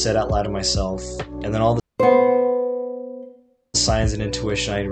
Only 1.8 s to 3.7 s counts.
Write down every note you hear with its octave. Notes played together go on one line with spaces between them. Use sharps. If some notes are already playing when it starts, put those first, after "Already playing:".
B3 C5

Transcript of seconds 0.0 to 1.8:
said out loud to myself, and then all the